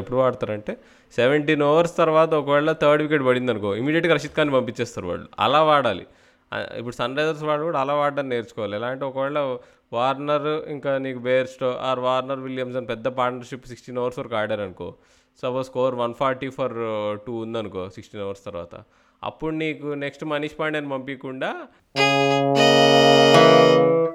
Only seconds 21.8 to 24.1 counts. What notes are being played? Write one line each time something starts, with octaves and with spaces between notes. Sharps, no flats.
C#3 G#4
A#3 D#5 F#5
E3